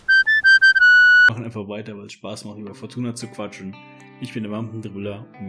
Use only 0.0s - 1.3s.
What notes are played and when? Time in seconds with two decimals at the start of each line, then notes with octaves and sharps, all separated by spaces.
0.09 G6
0.27 A6
0.44 G6
0.62 G6
0.75 G6
0.80 F#6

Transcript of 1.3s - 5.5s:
machen einfach weiter, weil es Spaß macht, über Fortuna zu quatschen. Ich bin der Wampendrüller und